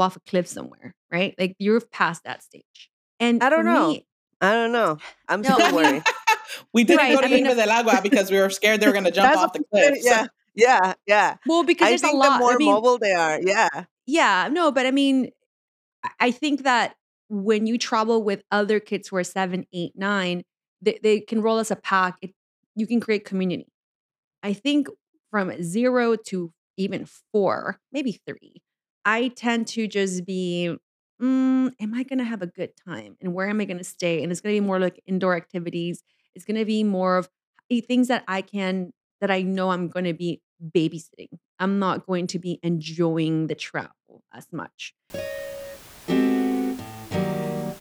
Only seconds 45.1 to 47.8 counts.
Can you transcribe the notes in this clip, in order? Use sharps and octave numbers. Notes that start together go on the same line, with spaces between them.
C#5 D#5
G#3 B3 C4 F#4 G4 A4
A2
D3 D#3 F#3 G3 A#3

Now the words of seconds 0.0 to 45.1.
off a cliff somewhere, right? Like you're past that stage. And I don't know. me- I don't know. I'm No, still worried. We didn't Right, go to I mean, Hierve el Agua because we were scared they were going to jump off the cliff. saying, Yeah. Yeah. Yeah. well, because I there's think a lot. the more I mean, mobile they are, yeah. Yeah, no, but I mean, I- I think that when you travel with other kids who are seven, eight, nine, they, they can roll as a pack. It, you can create community. I think from zero to even four, maybe three, I tend to just be, mm, am I going to have a good time? And where am I going to stay? And it's going to be more like indoor activities. It's going to be more of eh, things that I can, that I know I'm going to be babysitting. I'm not going to be enjoying the travel as much.